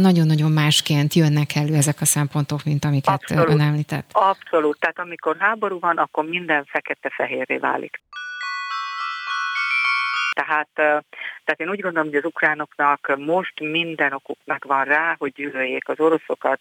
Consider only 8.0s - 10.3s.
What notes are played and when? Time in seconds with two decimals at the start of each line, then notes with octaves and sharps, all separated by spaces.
8.13 D6 F#6
8.41 C#6 F#6 B6
8.70 C#6 E6 G6
8.98 D6 F6
9.27 C#6 F#6
9.55 D6 F6 C#7
9.71 D7
9.85 C#6 F6 C#7
10.13 D#6 F#6